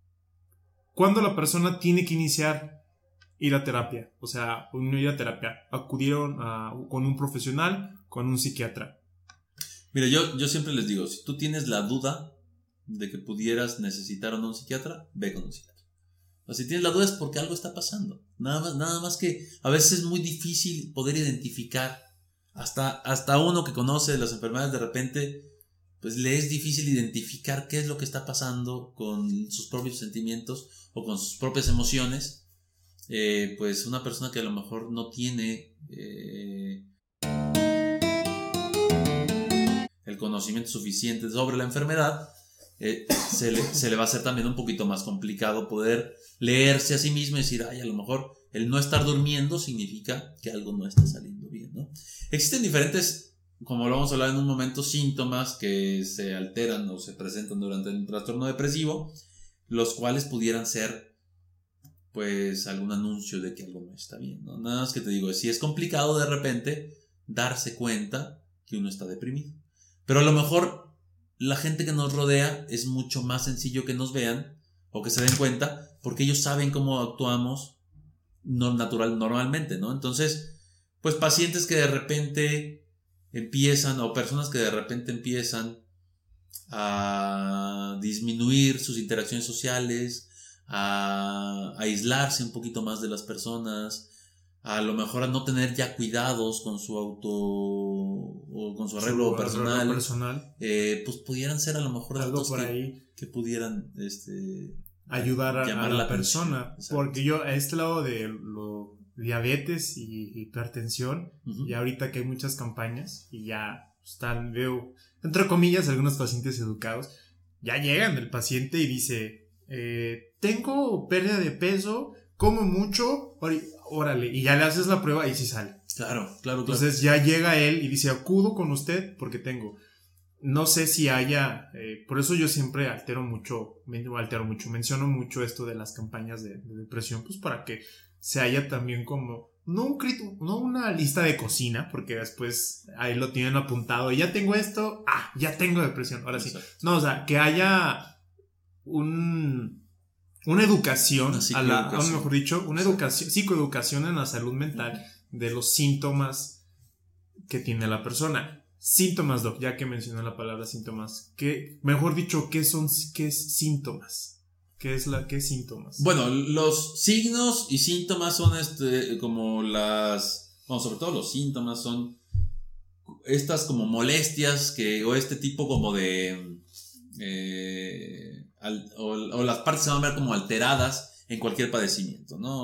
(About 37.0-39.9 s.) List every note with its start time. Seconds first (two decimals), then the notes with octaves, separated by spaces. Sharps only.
37.23 D2
37.55 D#4
38.02 E4
38.25 G4
38.54 F4
38.74 G#4
38.90 E2
39.05 D3
39.28 A3
39.50 F#4
39.67 C4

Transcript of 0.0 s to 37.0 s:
¿Cuándo la persona tiene que iniciar ir a terapia? O sea, no ir a terapia, acudieron con un profesional, con un psiquiatra. Mira, yo, yo siempre les digo, si tú tienes la duda de que pudieras necesitar o no un psiquiatra, ve con un psiquiatra. Si tienes la duda es porque algo está pasando. Nada más, nada más que a veces es muy difícil poder identificar. Hasta, hasta uno que conoce las enfermedades de repente, pues le es difícil identificar qué es lo que está pasando con sus propios sentimientos o con sus propias emociones. Eh, pues una persona que a lo mejor no tiene eh,